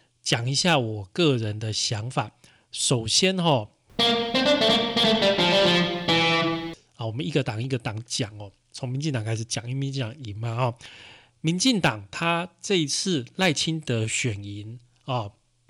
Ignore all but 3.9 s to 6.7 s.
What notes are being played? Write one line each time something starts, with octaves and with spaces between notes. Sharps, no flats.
A#3
C4
D4
A3
A#3
A#3
A3
G3
F3
G3
F3
E3